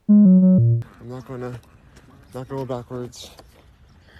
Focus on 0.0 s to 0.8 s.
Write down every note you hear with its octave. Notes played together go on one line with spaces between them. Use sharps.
G#3
F#3
F#3
A#2